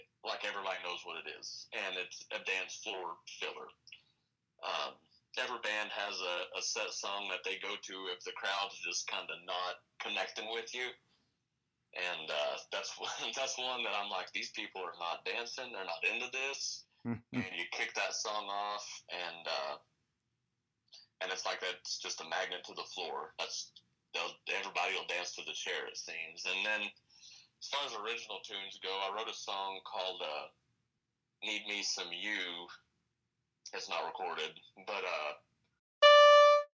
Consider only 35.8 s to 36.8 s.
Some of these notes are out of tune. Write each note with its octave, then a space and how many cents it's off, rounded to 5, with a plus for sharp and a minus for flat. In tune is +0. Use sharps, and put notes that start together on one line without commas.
D5 -5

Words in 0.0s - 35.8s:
like everybody knows what it is, and it's a dance floor filler. Um, every band has a, a set song that they go to if the crowd's just kind of not connecting with you. And uh, that's one, that's one that I'm like, these people are not dancing, they're not into this, and you kick that song off, and uh, and it's like that's just a magnet to the floor. That's everybody will dance to the chair, it seems. And then as far as original tunes go, I wrote a song called uh, "Need Me Some You." It's not recorded, but uh,